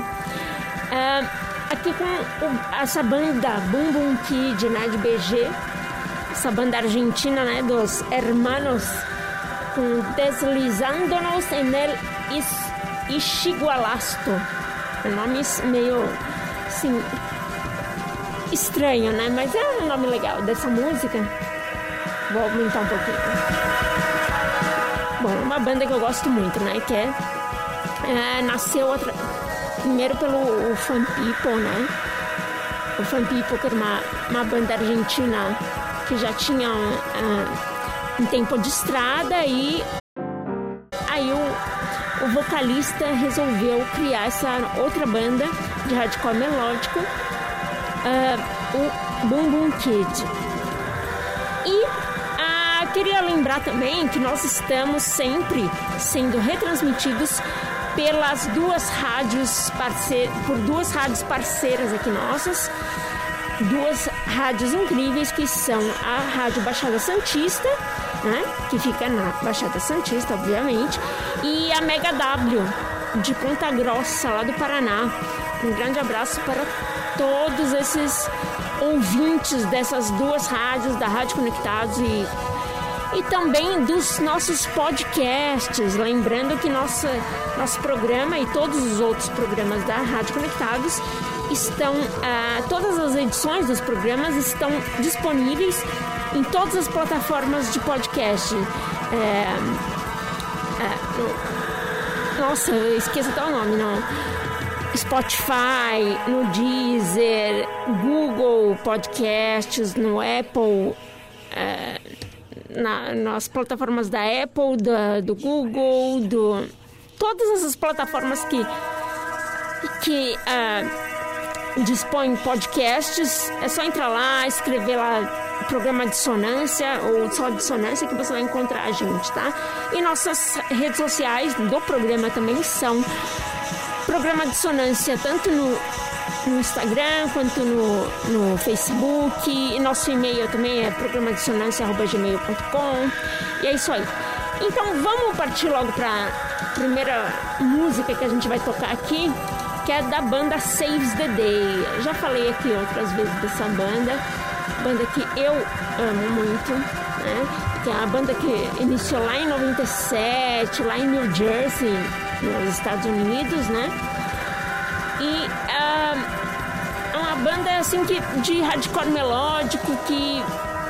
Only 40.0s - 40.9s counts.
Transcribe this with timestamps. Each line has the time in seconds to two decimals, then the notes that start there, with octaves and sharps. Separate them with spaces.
40.16 G2 D3 F3 C4
40.46 C2 C3 G3 A#3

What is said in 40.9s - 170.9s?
aí o, o vocalista resolveu criar essa outra banda de hardcore melódico, uh, o Boom Boom Kid. E uh, queria lembrar também que nós estamos sempre sendo retransmitidos pelas duas rádios parceiras, por duas rádios parceiras aqui nossas, duas rádios incríveis que são a Rádio Baixada Santista, né, que fica na Baixada Santista, obviamente, e a Mega W de Ponta Grossa, lá do Paraná. Um grande abraço para todos esses ouvintes dessas duas rádios, da Rádio Conectados e e também dos nossos podcasts. Lembrando que nossa, nosso programa e todos os outros programas da Rádio Conectados estão uh, todas as edições dos programas estão disponíveis em todas as plataformas de podcast. É, é, nossa, eu esqueço até o nome, não. Spotify, no Deezer, Google Podcasts, no Apple, na, nas plataformas da Apple, da, do Google, do todas essas plataformas que que uh, dispõem podcasts. É só entrar lá, escrever lá programa Dissonância ou só Dissonância que você vai encontrar a gente, tá? E nossas redes sociais do programa também são programa Dissonância, tanto no, no Instagram quanto no, no Facebook. E nosso e-mail também é programadissonância.gmail.com. E é isso aí. Então vamos partir logo para a primeira música que a gente vai tocar aqui, que é da banda Saves the Day. Já falei aqui outras vezes dessa banda banda que eu amo muito, né? Que é uma banda que iniciou lá em 97, lá em New Jersey, nos Estados Unidos, né? E é uma banda assim que de hardcore melódico que